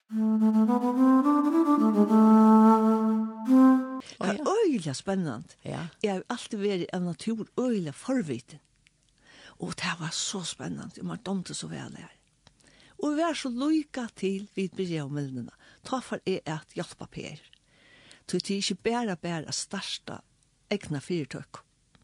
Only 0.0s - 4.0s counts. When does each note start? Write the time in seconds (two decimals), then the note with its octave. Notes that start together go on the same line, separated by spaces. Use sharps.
0.11 A3
0.40 A3
0.53 A3
0.67 B3
0.81 B3
0.95 C4
1.23 D4
1.44 D4
1.51 E4
1.65 D4
1.79 A3
1.93 G#3
2.07 A3
3.47 C4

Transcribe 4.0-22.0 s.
Det er øyla spennende. Ja. Jeg har alltid vært en natur øyla forviten. Og det var så spennende, og man domte så vel her. Og vi er så lykka til vi blir av meldene. Ta for er at hjelpa Per. Så det er ikke bare bare starta egna fyrtøk.